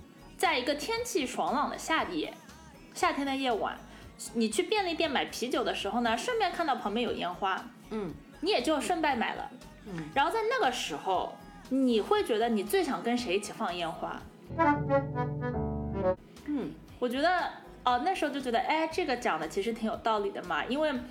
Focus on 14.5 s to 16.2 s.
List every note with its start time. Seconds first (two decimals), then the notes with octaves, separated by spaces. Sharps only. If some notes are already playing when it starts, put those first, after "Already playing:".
Already playing: E1
14.58 E4
14.63 D4
14.76 D3
14.89 C#4
15.15 D3 B3
15.41 B3
15.53 D2
15.92 A2 G3
16.01 F#3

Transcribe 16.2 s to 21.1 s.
嗯，我觉得哦，那时候就觉得，哎，这个讲的其实挺有道理的嘛，因为